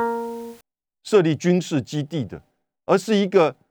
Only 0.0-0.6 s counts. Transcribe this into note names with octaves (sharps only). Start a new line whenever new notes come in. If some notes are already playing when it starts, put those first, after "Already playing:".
Already playing: A#3